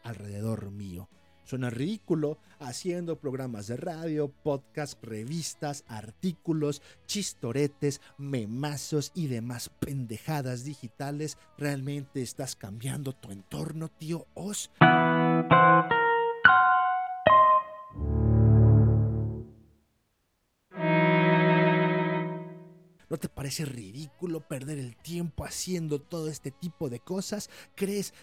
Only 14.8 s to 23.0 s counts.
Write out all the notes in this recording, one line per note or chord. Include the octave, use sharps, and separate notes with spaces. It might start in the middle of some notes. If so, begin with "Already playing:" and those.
E3 B3 E4 F#5
E3 E4 C5 F#5
A#4
F#5 C6 F6 F#6
D#5 C6
D2 A2
E3 F#3 D#4 E4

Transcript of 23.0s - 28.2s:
¿No te parece ridículo perder el tiempo haciendo todo este tipo de cosas? ¿Crees